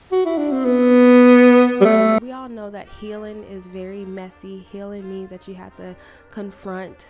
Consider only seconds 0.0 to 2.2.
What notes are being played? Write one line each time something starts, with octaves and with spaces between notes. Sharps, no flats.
F#4
E4
D4
C4
B3
G3
A3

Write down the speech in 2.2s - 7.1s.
We all know that healing is very messy. Healing means that you have to confront